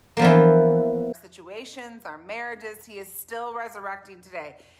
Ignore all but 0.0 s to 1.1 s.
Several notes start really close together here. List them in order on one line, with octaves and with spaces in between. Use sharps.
A#3 F3 B3 E3